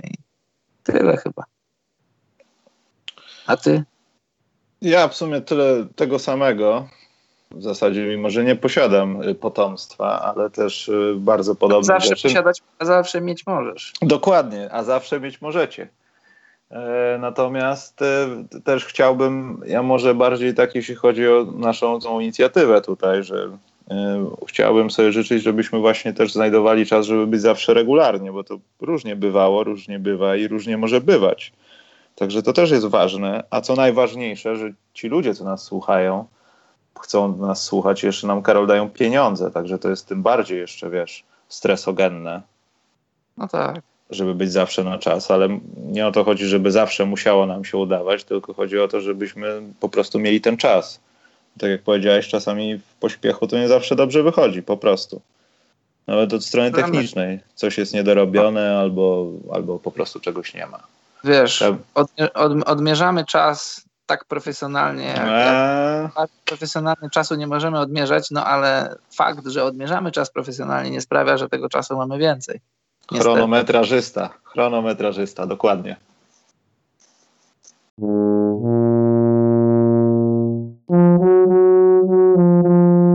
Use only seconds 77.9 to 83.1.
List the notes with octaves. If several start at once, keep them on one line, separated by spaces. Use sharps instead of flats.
G#2
A#2
F3
F#3
F#3
F#3
F3
F3